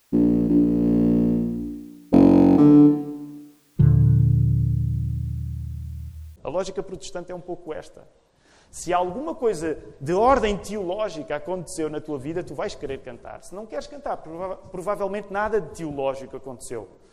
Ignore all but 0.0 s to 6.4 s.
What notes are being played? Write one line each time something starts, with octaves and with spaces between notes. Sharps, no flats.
A#1
A#1
F#1
D3
D#2 A#2 D3 F3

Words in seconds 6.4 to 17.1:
A lógica protestante é um pouco esta. Se alguma coisa de ordem teológica aconteceu na tua vida, tu vais querer cantar. Se não queres cantar, prova provavelmente nada de teológico aconteceu.